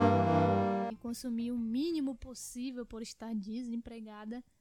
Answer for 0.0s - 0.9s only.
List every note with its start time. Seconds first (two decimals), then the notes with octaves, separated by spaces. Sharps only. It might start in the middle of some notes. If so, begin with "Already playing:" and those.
Already playing: G2 A#3
0.12 E3
0.30 G2
0.47 G3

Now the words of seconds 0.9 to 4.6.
e consumir o mínimo possível por estar desempregada,